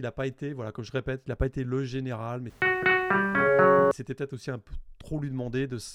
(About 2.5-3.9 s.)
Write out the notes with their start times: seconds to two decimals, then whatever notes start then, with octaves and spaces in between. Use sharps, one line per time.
2.62 F#4
2.86 F#4
3.10 G3
3.34 C#3 C#4
3.59 F#3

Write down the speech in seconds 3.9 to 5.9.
c'était peut-être aussi un peu trop lui demander de,